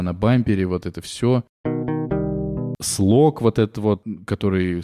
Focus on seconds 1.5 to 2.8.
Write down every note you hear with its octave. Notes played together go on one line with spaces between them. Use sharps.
B2 D#3
D#3
C2 D#3 G3
B2